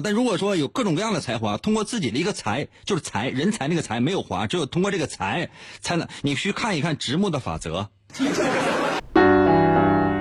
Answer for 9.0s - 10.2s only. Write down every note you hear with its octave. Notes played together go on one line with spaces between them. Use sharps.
G2 F#4
E3
G2